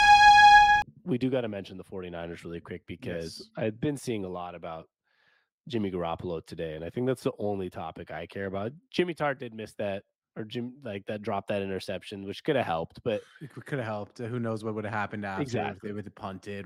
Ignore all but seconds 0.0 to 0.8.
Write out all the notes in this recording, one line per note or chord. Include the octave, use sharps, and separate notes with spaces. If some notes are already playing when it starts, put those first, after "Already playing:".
Already playing: G#5